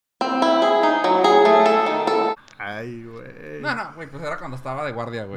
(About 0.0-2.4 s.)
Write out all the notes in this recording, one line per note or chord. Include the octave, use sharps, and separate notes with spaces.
C4
E4
G#4
D#4
F#3
G#4
A3
A4
D#3
A4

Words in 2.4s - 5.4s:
Ay, güey. No, no, güey, pues era cuando estaba de guardia, güey.